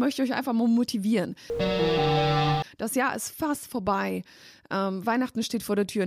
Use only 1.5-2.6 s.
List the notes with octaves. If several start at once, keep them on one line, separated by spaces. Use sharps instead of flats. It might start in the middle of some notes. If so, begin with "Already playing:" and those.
Already playing: A#4
F#3 D5
E3 A#4
D3 G5
D5
G5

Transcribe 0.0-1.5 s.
möchte euch einfach mal motivieren.